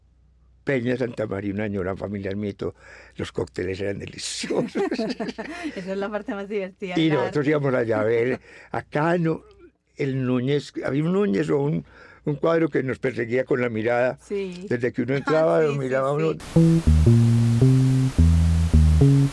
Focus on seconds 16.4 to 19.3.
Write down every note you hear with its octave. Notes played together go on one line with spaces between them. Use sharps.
E3
D#2
A#2
C3
E2
D#2
C#3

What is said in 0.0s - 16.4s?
Peña Santa María, una añora familiar mito, los cócteles eran deliciosos. Esa es la parte más divertida. Y nosotros íbamos allá a ver a Cano, el Núñez, había un Núñez o un, un cuadro que nos perseguía con la mirada. Sí. Desde que uno entraba, Sí, sí, miraba uno, sí.